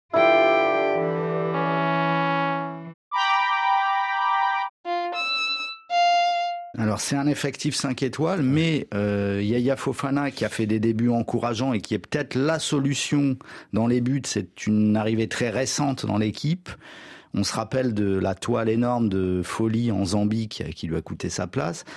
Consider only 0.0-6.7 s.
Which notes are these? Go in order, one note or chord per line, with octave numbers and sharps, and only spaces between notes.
G2 D3 E4 F4 G4 G5
E3
C#4
G5 A#5 B5 D6
F4
E6
F5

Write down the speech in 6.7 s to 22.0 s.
Alors, c'est un effectif 5 étoiles, mais euh, Yaya Fofana, qui a fait des débuts encourageants et qui est peut-être la solution dans les buts, c'est une arrivée très récente dans l'équipe. On se rappelle de la toile énorme de folie en Zambie qui, lui a coûté sa place.